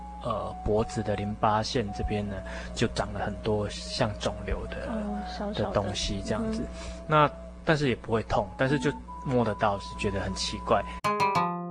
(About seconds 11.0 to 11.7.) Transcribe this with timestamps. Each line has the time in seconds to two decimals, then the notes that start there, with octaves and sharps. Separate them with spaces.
11.04 G#3
11.20 G3
11.35 F3